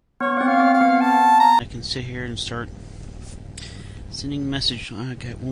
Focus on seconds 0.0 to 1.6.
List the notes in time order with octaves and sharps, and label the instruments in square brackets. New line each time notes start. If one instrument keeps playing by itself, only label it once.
[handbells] B3 [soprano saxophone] C#5
[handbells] C4 [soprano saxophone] F#5
[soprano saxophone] F5
[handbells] C4
[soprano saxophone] F5
[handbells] B3
[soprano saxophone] A5
A#5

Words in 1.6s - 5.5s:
I can sit here and start sending message. I got one